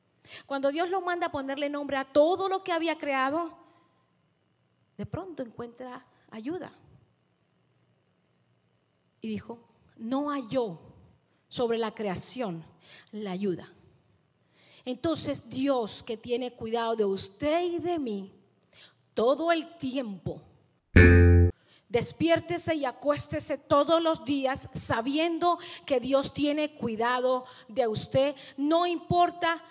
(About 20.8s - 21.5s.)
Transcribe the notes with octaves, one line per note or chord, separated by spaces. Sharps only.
F2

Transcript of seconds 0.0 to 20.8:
Cuando Dios lo manda a ponerle nombre a todo lo que había creado, de pronto encuentra ayuda. Y dijo, no halló sobre la creación la ayuda. Entonces Dios que tiene cuidado de usted y de mí todo el tiempo,